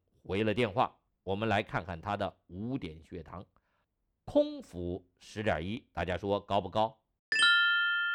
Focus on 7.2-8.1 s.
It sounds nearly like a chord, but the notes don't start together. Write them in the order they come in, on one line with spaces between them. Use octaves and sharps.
A6 E7 G7 F6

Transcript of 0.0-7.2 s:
回了电话，我们来看看她的五点血糖，空腹十点一，大家说高不高？